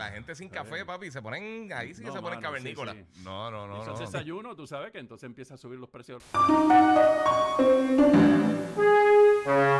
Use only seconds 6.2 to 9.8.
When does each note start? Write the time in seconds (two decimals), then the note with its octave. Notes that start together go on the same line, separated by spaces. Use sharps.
6.34 D6
6.49 D#4
6.70 F#5
6.96 D#5
7.26 C#6
7.59 C4
7.98 D4
8.13 A1
8.76 G#4
9.45 C#3